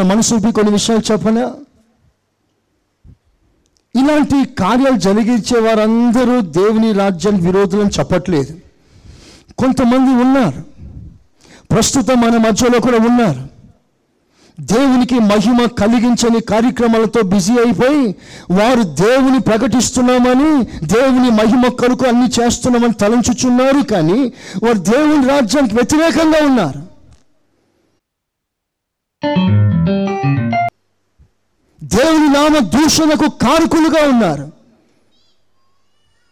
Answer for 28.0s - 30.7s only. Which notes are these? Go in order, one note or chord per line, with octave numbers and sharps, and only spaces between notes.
D4
F#3
G#2
E2
G3
G4
C#3
A#2
F5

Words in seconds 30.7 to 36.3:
దేవుని నామ దూషణకు కారకులుగా ఉన్నారు.